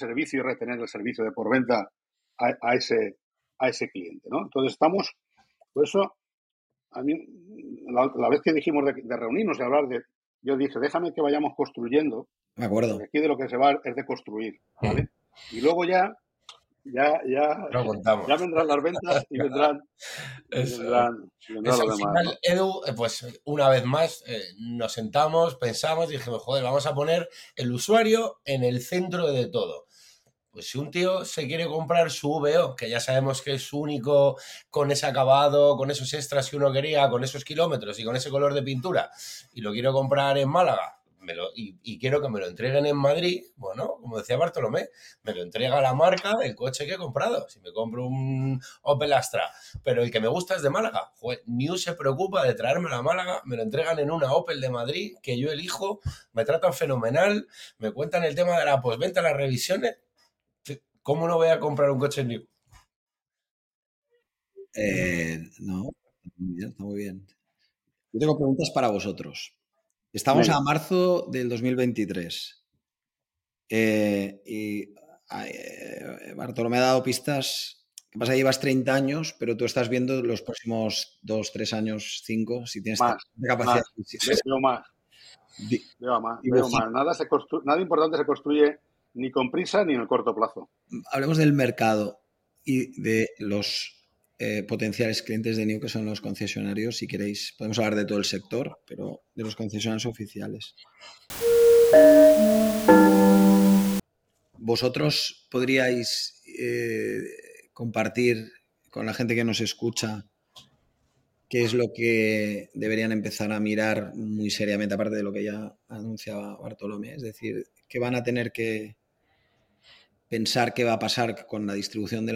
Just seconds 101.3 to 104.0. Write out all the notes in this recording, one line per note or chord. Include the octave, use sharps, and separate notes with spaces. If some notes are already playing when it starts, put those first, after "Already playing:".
A#4
D4 D#5
A3
G3 D#4 B4